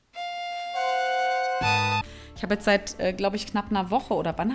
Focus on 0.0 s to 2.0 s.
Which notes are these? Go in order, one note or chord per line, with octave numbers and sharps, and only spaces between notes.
F5
C5 F#5
G#2 D#3 A3 B4 A5 D#6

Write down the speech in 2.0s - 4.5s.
Ich habe jetzt seit, äh, glaube ich, knapp einer Woche oder wann